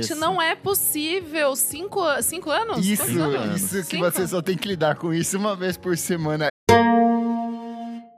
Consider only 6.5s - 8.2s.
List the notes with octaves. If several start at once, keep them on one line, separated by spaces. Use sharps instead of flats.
A#3